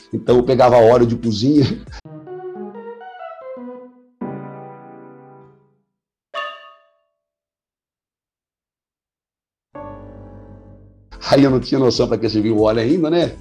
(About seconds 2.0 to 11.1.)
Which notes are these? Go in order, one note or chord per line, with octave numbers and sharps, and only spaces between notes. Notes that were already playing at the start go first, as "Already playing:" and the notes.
D#3
F#4
G#3
A#4
F#5
E5
C5
B3
C#3 E3 G3 G#3 B3
D5 E5 C#6 D#6 A6 F7
G1 G#2 D4 C#5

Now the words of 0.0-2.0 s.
então eu pegava óleo de cozinha,